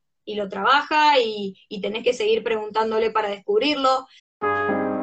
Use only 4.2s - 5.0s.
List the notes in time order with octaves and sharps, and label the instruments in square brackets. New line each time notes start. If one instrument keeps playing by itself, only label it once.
[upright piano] G2 [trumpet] G#4
[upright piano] G3 C4 D#4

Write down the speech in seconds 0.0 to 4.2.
y lo trabaja y, tenés que seguir preguntándole para descubrirlo.